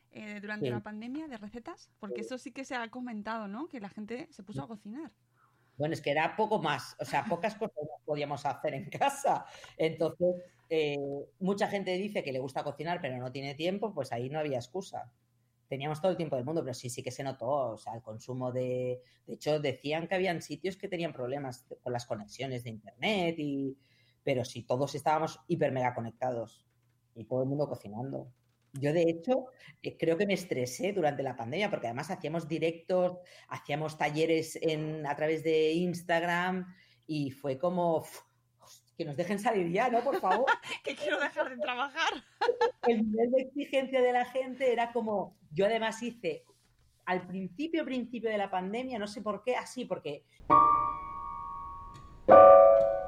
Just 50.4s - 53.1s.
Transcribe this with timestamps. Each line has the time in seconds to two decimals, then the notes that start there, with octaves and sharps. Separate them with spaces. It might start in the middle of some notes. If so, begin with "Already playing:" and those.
50.50 A#5 C#6 D6
52.28 C5 C#5 E5 F#5 D6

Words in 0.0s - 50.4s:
eh, durante Sí. la pandemia de recetas? Porque eso sí que se ha comentado, ¿no? Que la gente se puso a cocinar. Bueno, es que era poco más, o sea, pocas cosas podíamos hacer en casa. Entonces, eh, mucha gente dice que le gusta cocinar, pero no tiene tiempo, pues ahí no había excusa. Teníamos todo el tiempo del mundo, pero sí, sí que se notó, o sea, el consumo de... De hecho, decían que habían sitios que tenían problemas con las conexiones de Internet, y... pero sí, todos estábamos hiper mega conectados y todo el mundo cocinando. Yo, de hecho, eh, creo que me estresé durante la pandemia porque además hacíamos directos, hacíamos talleres en, a través de Instagram y fue como uf, que nos dejen salir ya, ¿no? Por favor. que quiero dejar de trabajar. El nivel de exigencia de la gente era como, yo además hice al principio, principio de la pandemia, no sé por qué, así, porque